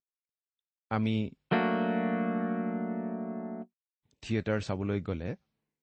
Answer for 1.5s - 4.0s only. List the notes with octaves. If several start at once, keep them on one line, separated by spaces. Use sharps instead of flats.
F#3 A3 A#3 D4 F#4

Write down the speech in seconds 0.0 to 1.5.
আমি